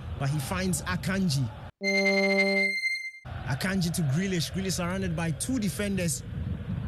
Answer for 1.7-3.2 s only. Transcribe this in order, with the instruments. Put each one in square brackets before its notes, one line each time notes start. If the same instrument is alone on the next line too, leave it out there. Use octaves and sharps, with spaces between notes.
[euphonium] G3 [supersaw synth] C7